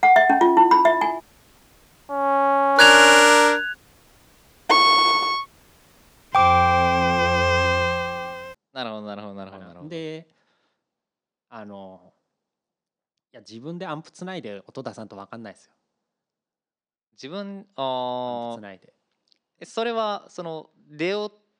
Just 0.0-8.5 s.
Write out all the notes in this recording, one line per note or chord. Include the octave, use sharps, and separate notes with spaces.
F#5
E5
C#4
F4
E4
B5
E5
G#5
C#4
D4 A#4 F#6 G#6 F7
C#6
F2 C5 G5 D6